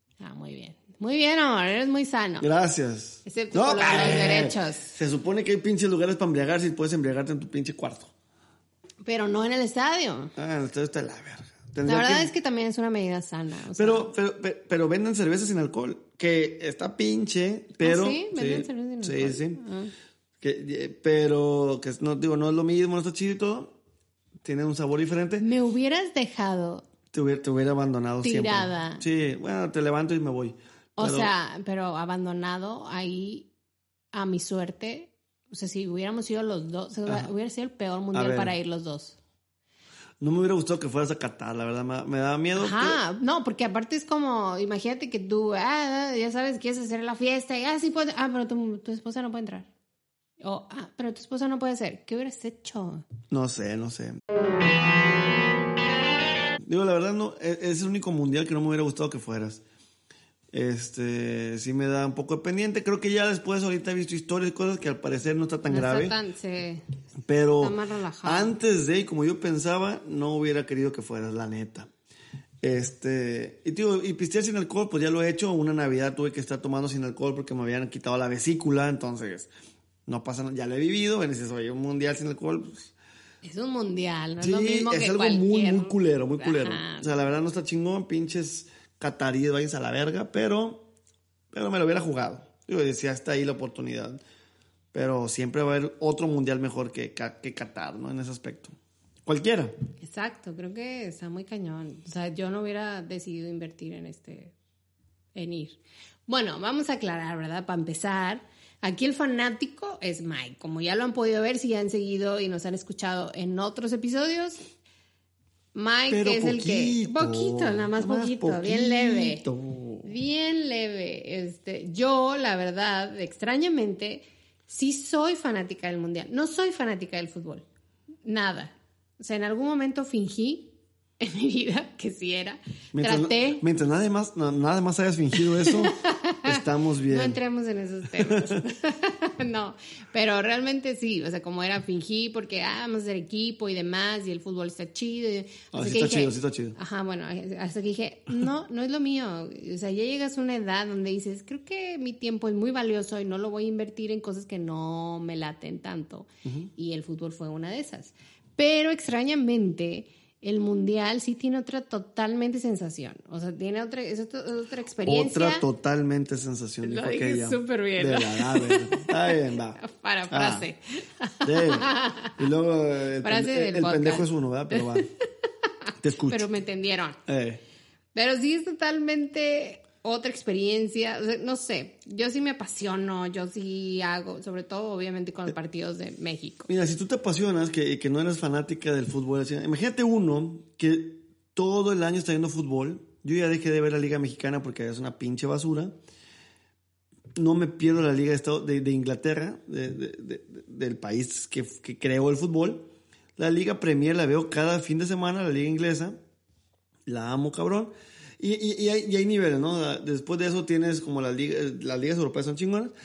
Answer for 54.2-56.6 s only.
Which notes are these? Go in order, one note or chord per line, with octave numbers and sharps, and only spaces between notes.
G#3
G3
F#3
F3
E3 B3
F3
F#3
A#3
B3
C4
D4
D#4
D4